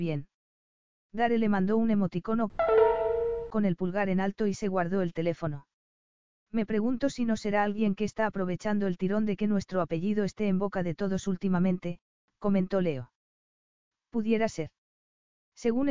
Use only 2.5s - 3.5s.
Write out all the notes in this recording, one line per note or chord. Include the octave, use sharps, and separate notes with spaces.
E5
A4
A#4